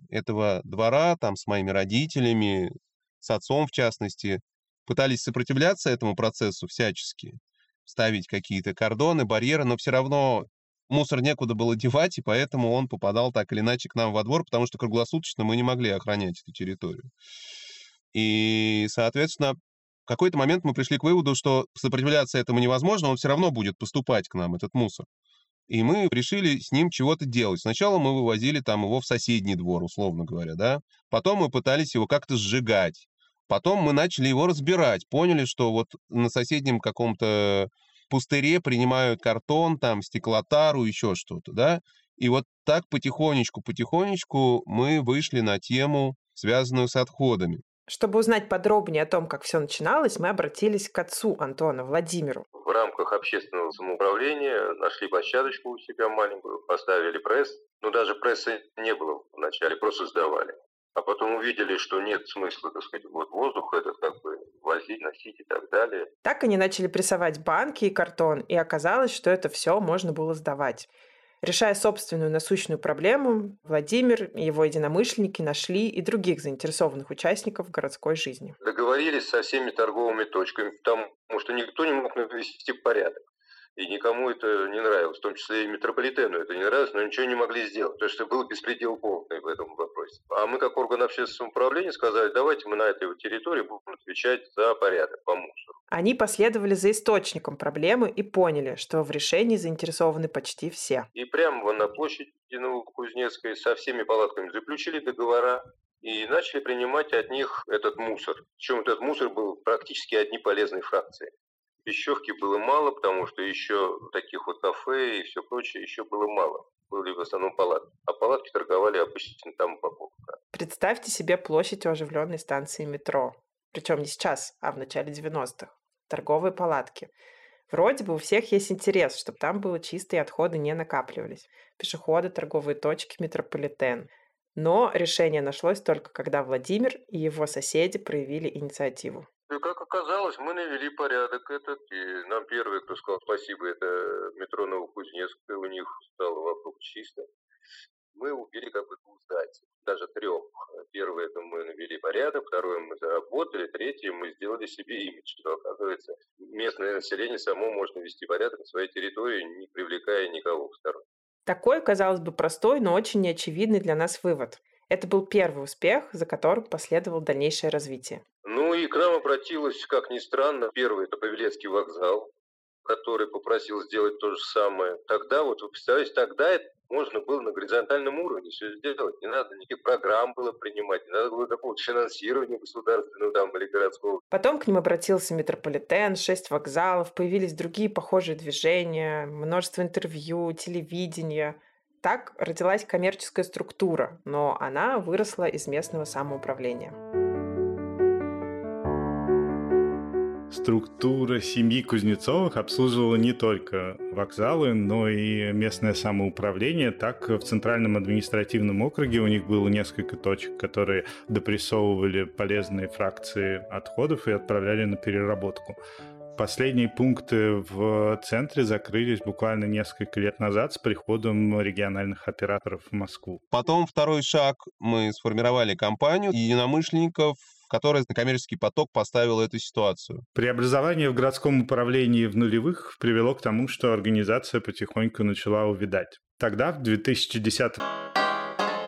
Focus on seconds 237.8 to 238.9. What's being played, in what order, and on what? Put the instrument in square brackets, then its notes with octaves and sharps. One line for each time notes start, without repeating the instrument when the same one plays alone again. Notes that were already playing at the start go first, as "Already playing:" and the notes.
Already playing: [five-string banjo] E3 G#3 C#4
E3 G#3 C#4 G4
F3 G#3 C#4 G#4
A4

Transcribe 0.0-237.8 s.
этого двора, там, с моими родителями, с отцом в частности, пытались сопротивляться этому процессу всячески, ставить какие-то кордоны, барьеры, но все равно мусор некуда было девать, и поэтому он попадал так или иначе к нам во двор, потому что круглосуточно мы не могли охранять эту территорию. И, соответственно, в какой-то момент мы пришли к выводу, что сопротивляться этому невозможно, он все равно будет поступать к нам, этот мусор. И мы решили с ним чего-то делать. Сначала мы вывозили там его в соседний двор, условно говоря, да. Потом мы пытались его как-то сжигать. Потом мы начали его разбирать, поняли, что вот на соседнем каком-то пустыре принимают картон, там, стеклотару, еще что-то, да, и вот так потихонечку-потихонечку мы вышли на тему, связанную с отходами. Чтобы узнать подробнее о том, как все начиналось, мы обратились к отцу Антона, Владимиру. В рамках общественного самоуправления нашли площадочку у себя маленькую, поставили пресс. Но даже пресса не было вначале, просто сдавали. А потом увидели, что нет смысла, так сказать, вот воздух этот как бы возить, носить и так далее. Так они начали прессовать банки и картон, и оказалось, что это все можно было сдавать. Решая собственную насущную проблему, Владимир и его единомышленники нашли и других заинтересованных участников городской жизни. Договорились со всеми торговыми точками, потому что никто не мог навести порядок. И никому это не нравилось, в том числе и метрополитену это не нравилось, но ничего не могли сделать, потому что был беспредел полный в этом вопросе. А мы, как орган общественного управления, сказали, давайте мы на этой территории будем отвечать за порядок по мусору. Они последовали за источником проблемы и поняли, что в решении заинтересованы почти все. И прямо на площади Новокузнецкой со всеми палатками заключили договора, и начали принимать от них этот мусор. Причем этот мусор был практически одни полезные фракции. Пищевки было мало, потому что еще таких вот кафе и все прочее еще было мало. Были в основном палатки. А палатки торговали обычно там упаковка. Представьте себе площадь у оживленной станции метро. Причем не сейчас, а в начале 90-х. Торговые палатки. Вроде бы у всех есть интерес, чтобы там было чисто и отходы не накапливались. Пешеходы, торговые точки, метрополитен. Но решение нашлось только когда Владимир и его соседи проявили инициативу. И как оказалось, мы навели порядок этот, и нам первый, кто сказал спасибо, это метро Новокузнецкое, у них стало вокруг чисто. Мы убили как бы двух зайцев, даже трех. Первое это мы навели порядок, второе мы заработали, третье мы сделали себе имидж, что, оказывается, местное население само может навести порядок на своей территории, не привлекая никого в сторону. Такой, казалось бы, простой, но очень неочевидный для нас вывод– это был первый успех, за которым последовало дальнейшее развитие. Ну и к нам обратилась, как ни странно, первый это Павелецкий вокзал, который попросил сделать то же самое. Тогда, вот вы представляете, тогда это можно было на горизонтальном уровне все сделать. Не надо никаких программ было принимать, не надо было какого-то финансирования государственного там или городского. Потом к ним обратился метрополитен, шесть вокзалов, появились другие похожие движения, множество интервью, телевидения– так родилась коммерческая структура, но она выросла из местного самоуправления. Структура семьи Кузнецовых обслуживала не только вокзалы, но и местное самоуправление. Так, в Центральном административном округе у них было несколько точек, которые допрессовывали полезные фракции отходов и отправляли на переработку. Последние пункты в центре закрылись буквально несколько лет назад с приходом региональных операторов в Москву. Потом второй шаг. Мы сформировали компанию единомышленников, которая на коммерческий поток поставила эту ситуацию. Преобразование в городском управлении в нулевых привело к тому, что организация потихоньку начала увидать. Тогда, в 2010